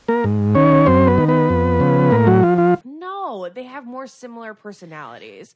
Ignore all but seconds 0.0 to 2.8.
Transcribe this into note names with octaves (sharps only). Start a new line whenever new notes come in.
A#3 A#4
G#2
D#3 C#4 C#5
F#2 C4 C5
B3 B4
D#3
B3 B4
F2
C#3 F3
A2 A#3 A#4
F#3 F#4
F3 F4
F4